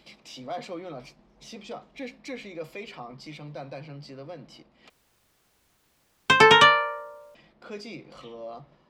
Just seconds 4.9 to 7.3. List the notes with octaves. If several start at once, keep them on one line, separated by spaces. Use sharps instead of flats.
C5
A4
A#4
D5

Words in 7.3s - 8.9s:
科技和。